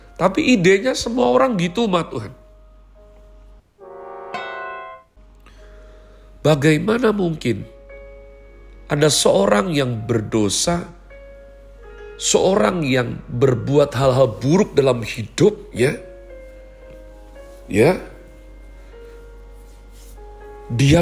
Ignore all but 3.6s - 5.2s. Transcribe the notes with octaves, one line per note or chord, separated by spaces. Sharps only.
A#2 F#3 G4
C5 E5 F#5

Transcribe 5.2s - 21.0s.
Bagaimana mungkin ada seorang yang berdosa seorang yang berbuat hal-hal buruk dalam hidupnya, ya, dia